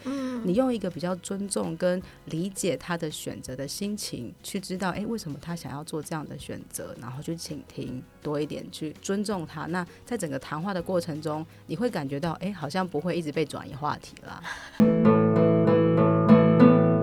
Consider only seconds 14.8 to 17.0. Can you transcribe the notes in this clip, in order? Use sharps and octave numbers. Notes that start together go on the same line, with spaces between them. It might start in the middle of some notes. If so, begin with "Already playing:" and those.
Already playing: E3 A3
A2
E3
E3
A2
E3 A3
A2 B3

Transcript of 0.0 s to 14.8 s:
嗯，你用一个比较尊重跟理解他的选择的心情，去知道，哎，为什么他想要做这样的选择，然后去倾听多一点，去尊重他。那在整个谈话的过程中，你会感觉到，哎，好像不会一直被转移话题了。